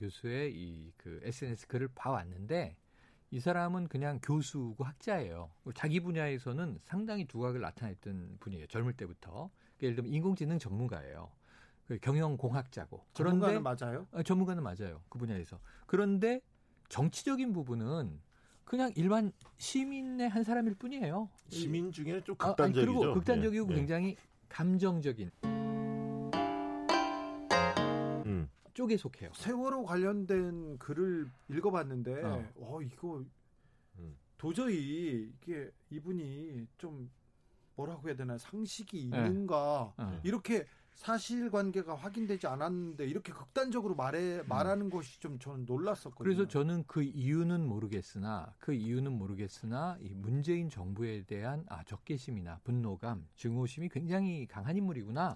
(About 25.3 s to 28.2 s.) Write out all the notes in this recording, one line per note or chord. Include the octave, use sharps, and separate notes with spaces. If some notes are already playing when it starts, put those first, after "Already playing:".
C#3 A3 C#4
E3 D4 G4 F5
E4 F4 G5
F2 G#4 A#4 C5 C#5 F5
C#3 G#3 A#3 D#4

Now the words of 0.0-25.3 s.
교수의 이그 SNS 글을 봐왔는데 이 사람은 그냥 교수고 학자예요. 자기 분야에서는 상당히 두각을 나타냈던 분이에요. 젊을 때부터. 예를 들면 인공지능 전문가예요. 그 경영공학자고. 그런데 전문가는 맞아요? 어, 전문가는 맞아요. 그 분야에서. 그런데 정치적인 부분은 그냥 일반 시민의 한 사람일 뿐이에요. 시민 중에는 좀 극단적이죠. 아, 아니, 그리고 극단적이고 네. 굉장히 감정적인